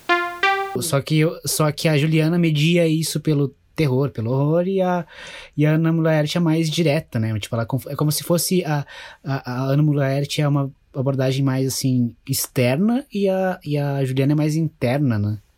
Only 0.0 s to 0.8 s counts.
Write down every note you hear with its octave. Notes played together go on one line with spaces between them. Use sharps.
F4
G4